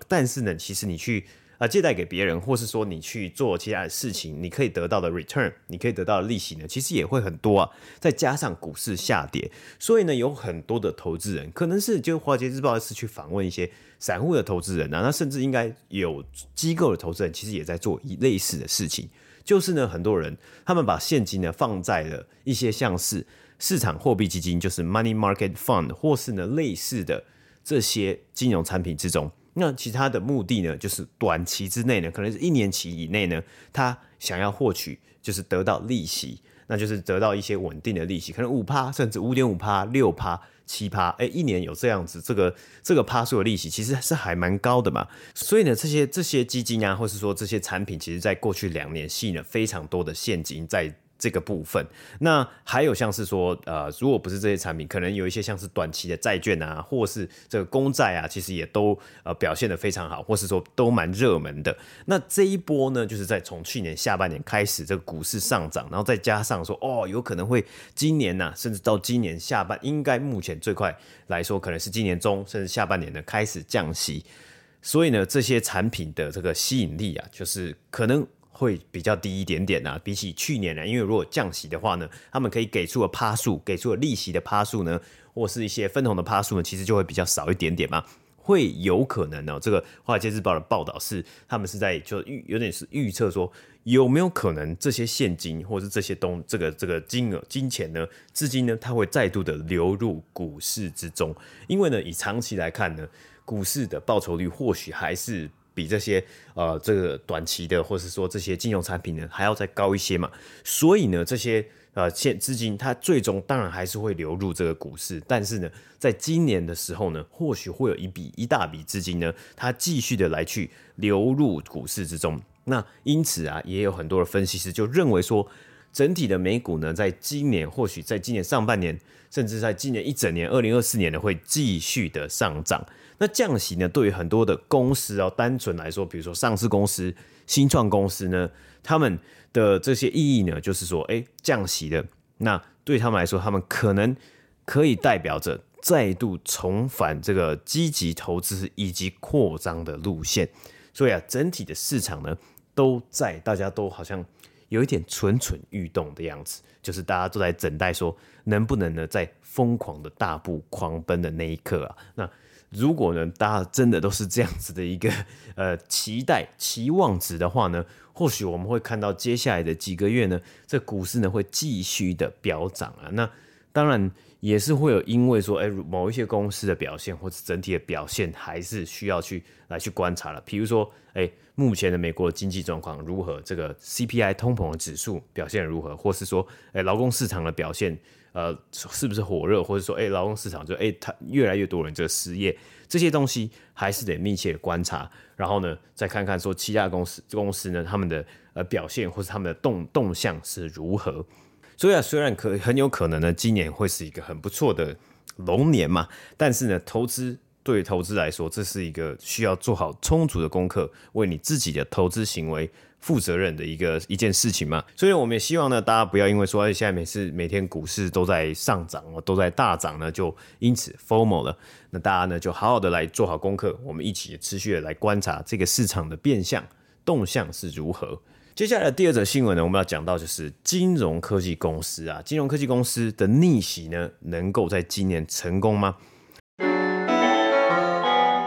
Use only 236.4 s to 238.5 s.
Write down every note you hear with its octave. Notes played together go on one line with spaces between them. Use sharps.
F#3 D4 G#4
B3 E4
A4 C#5 G5
C#4
F3
G3 B3 G#5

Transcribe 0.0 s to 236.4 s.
但是呢，其实你去 啊、借贷给别人，或是说你去做其他的事情，你可以得到的 return，你可以得到的利息呢，其实也会很多啊。再加上股市下跌，所以呢，有很多的投资人，可能是就华尔街日报是去访问一些散户的投资人啊，那甚至应该有机构的投资人，其实也在做一类似的事情。就是呢，很多人他们把现金呢放在了一些像是 市场货币基金，就是 money market fund，或是呢类似的 这些金融产品之中。那其他的目的呢，就是短期之内呢，可能是一年期以内呢，他想要获取就是得到利息，那就是得到一些稳定的利息，可能五趴，甚至五点五趴、六趴。七趴，哎，一年有这样子，这个这个趴数的利息其实是还蛮高的嘛。所以呢，这些这些基金啊，或是说这些产品，其实在过去两年吸引了非常多的现金在。这个部分，那还有像是说，呃，如果不是这些产品，可能有一些像是短期的债券啊，或是这个公债啊，其实也都呃表现得非常好，或是说都蛮热门的。那这一波呢，就是在从去年下半年开始，这个股市上涨，然后再加上说，哦，有可能会今年呐、甚至到今年下半，应该目前最快来说，可能是今年中甚至下半年呢开始降息。所以呢，这些产品的这个吸引力啊，就是可能。会比较低一点点呐、比起去年呢，因为如果降息的话呢，他们可以给出的趴数，给出的利息的趴数呢，或是一些分红的趴数呢，其实就会比较少一点点嘛，会有可能呢、哦。这个华尔街日报的报道是，他们是在就预有点是预测说，有没有可能这些现金或是这些东这个这个金额金钱呢，资金呢，它会再度的流入股市之中，因为呢，以长期来看呢，股市的报酬率或许还是。比这些呃这个短期的，或是说这些金融产品呢，还要再高一些嘛。所以呢，这些呃现资金它最终当然还是会流入这个股市，但是呢，在今年的时候呢，或许会有一笔一大笔资金呢，它继续的来去流入股市之中。那因此啊，也有很多的分析师就认为说，整体的美股呢，在今年或许在今年上半年，甚至在今年一整年，二零二四年呢，会继续的上涨。那降息呢，对于很多的公司啊，单纯来说，比如说上市公司、新创公司呢，他们的这些意义呢，就是说，哎，降息的，那对他们来说，他们可能可以代表着再度重返这个积极投资以及扩张的路线。所以啊，整体的市场呢，都在大家都好像有一点蠢蠢欲动的样子，就是大家都在等待说，能不能呢，在疯狂的大步狂奔的那一刻啊，那。如果呢，大家真的都是这样子的一个呃期待期望值的话呢，或许我们会看到接下来的几个月呢，这股市呢会继续的飙涨啊。那当然也是会有因为说，哎，某一些公司的表现或者整体的表现还是需要去来去观察了。比如说，哎，目前的美国经济状况如何？这个 CPI 通膨的指数表现如何？或是说，哎，劳工市场的表现？呃，是不是火热，或者说，哎、劳工市场就，哎、欸，他越来越多人这个失业，这些东西还是得密切的观察，然后呢，再看看说其他公司公司呢，他们的呃表现或是他们的动动向是如何。所以啊，虽然可很有可能呢，今年会是一个很不错的龙年嘛，但是呢，投资对投资来说，这是一个需要做好充足的功课，为你自己的投资行为。负责任的一个一件事情嘛，所以我们也希望呢，大家不要因为说现在每次每天股市都在上涨哦，都在大涨呢，就因此 formal 了。那大家呢，就好好的来做好功课，我们一起持续的来观察这个市场的变相动向是如何。接下来的第二则新闻呢，我们要讲到就是金融科技公司啊，金融科技公司的逆袭呢，能够在今年成功吗？